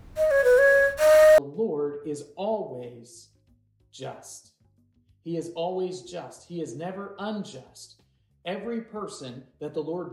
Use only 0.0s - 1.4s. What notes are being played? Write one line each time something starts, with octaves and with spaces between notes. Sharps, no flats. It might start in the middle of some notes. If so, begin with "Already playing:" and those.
D#5
C#5
B4
C#5
D#5